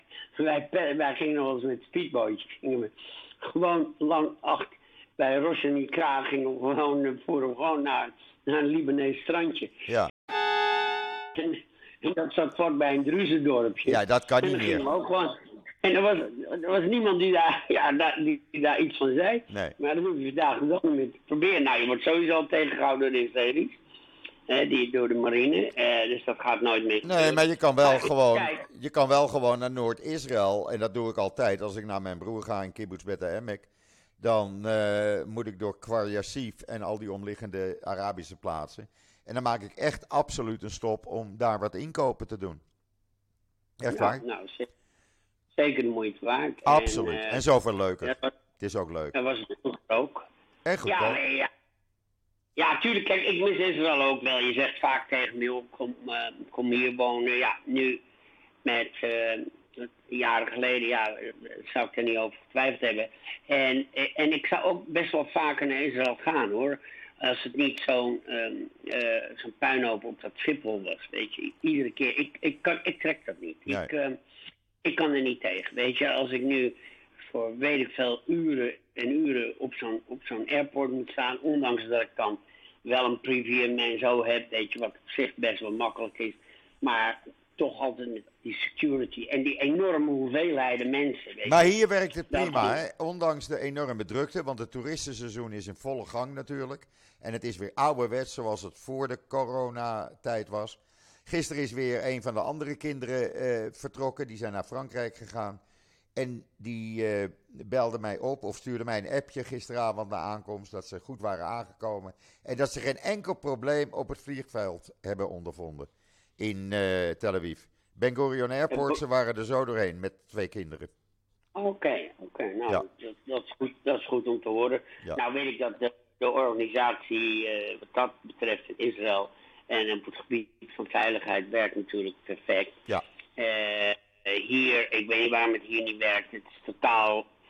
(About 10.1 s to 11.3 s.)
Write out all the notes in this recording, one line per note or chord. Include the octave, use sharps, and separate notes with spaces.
G#4 F#5 A5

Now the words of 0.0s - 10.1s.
wij, wij, wij gingen nog eens met speedbootjes, gingen we gewoon lang acht bij Rosh en Ikra gingen we gewoon, voeren we gewoon naar, naar een Libanees strandje. Ja.